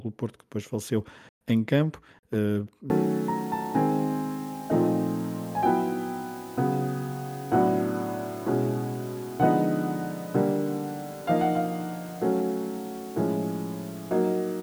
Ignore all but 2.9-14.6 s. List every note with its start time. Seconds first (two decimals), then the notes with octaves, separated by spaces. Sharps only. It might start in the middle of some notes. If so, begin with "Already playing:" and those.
Already playing: D#3 F#3 A3 C#4 A5
3.28 A#5
3.52 A5
3.74 D#3 G#3 C4 G#5
4.70 A#2 F3 A3 C4 D#4
5.55 G#5
5.63 F#3 B3 E4 G5
6.57 C#3 F#3 B3
7.52 A2 F#3 B3 D4 F#5
8.46 B2 G#3 C#4 E4
9.39 D3 F3 G#3 B3 D#4 F#5
10.34 D3 G3 A#3
11.27 F3 A#3 D#4 F5
11.41 F#5
11.55 F5
12.21 F#3 A3 C#4
13.16 A2 F3 G#3 C#4
14.11 F#3 A#3 D#4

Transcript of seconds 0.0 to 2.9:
Clube Porto que depois faleceu em campo. Uh,